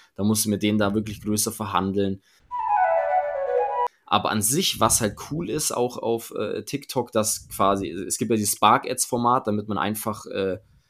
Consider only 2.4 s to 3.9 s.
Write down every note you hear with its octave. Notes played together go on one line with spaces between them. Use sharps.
B5
A5
G#5
F#5
E5
D5
F#5
D5
C#5
B4
G#5
B5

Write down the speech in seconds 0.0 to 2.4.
da musst du mit denen da wirklich größer verhandeln.